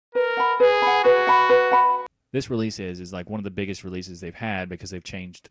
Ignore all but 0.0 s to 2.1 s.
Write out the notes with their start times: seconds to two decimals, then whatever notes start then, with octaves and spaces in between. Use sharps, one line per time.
0.15 A#4 B4
0.37 F#5 B5
0.60 G#4 B4
0.82 F#5 B5
1.04 F#4 B4
1.27 F#5 B5
1.50 B4
1.72 F#5 B5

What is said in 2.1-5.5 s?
this release is is like one of the biggest releases they've had because they've changed